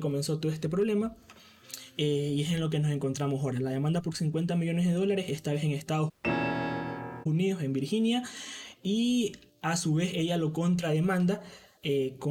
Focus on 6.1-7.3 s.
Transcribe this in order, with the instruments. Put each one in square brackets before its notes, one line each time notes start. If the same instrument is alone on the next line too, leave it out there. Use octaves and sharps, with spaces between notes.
[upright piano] E1 E7 [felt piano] E2 [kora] A#2 E5 [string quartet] C#4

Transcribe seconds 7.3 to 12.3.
Unidos, en Virginia, y a su vez ella lo contrademanda eh,